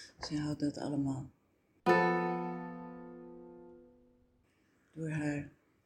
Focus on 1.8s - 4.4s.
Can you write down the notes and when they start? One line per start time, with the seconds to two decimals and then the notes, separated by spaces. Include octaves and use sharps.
1.86 F3 B3 A4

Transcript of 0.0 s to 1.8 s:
ze houdt dat allemaal